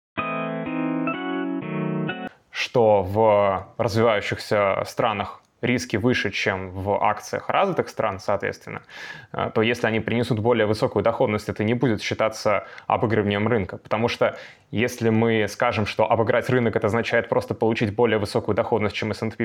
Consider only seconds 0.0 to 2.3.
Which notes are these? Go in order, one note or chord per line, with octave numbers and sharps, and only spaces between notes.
E3 A3 C4 E4 D#5 D#6
E3 C4 D#4
E5
F#3 C#4 E4 F#4 F#5
D#3 F#3 A3
F#3 A3 C4 F#4 F#5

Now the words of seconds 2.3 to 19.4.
что в развивающихся странах риски выше, чем в акциях развитых стран, соответственно, э, то если они принесут более высокую доходность, это не будет считаться обыгрыванием рынка. Потому что если мы скажем, что обыграть рынок это означает просто получить более высокую доходность, чем S&P